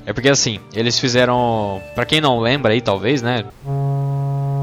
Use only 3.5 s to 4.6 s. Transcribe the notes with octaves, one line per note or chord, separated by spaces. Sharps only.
C#3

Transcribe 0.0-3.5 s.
É porque assim, eles fizeram, Pra quem não lembra aí, talvez, né?